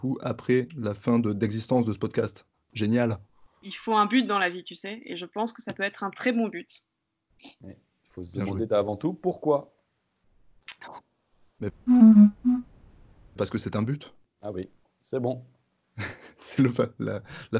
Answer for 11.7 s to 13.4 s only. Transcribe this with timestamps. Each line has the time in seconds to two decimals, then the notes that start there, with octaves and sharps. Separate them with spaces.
11.88 B3
12.00 A3
12.14 G#3
12.45 B3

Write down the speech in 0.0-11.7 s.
coup après la fin de- d'existence de ce podcast. Génial. Il faut un but dans la vie, tu sais, et je pense que ça peut être un très bon but. Il faut se Bien demander avant tout pourquoi. Mais